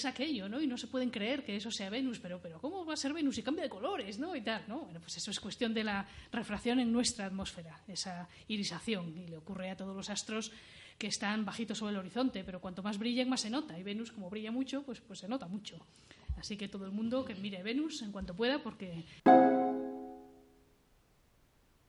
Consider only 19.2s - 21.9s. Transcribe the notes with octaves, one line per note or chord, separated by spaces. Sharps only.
C4 E4 G#4 F#5